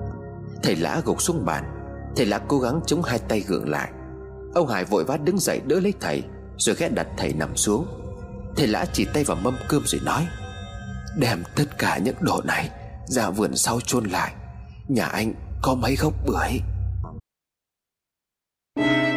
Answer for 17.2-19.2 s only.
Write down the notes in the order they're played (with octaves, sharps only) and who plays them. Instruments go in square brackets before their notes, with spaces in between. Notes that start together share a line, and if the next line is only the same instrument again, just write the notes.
[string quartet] C3 E5 [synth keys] D4 D#4 G#4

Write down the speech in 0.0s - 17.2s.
Thầy lã gục xuống bàn, Thầy lã cố gắng chống hai tay gượng lại. Ông Hải vội vã đứng dậy đỡ lấy thầy, Rồi ghé đặt thầy nằm xuống. Thầy lã chỉ tay vào mâm cơm rồi nói, Đem tất cả những đồ này Ra vườn sau chôn lại. Nhà anh có mấy gốc bưởi?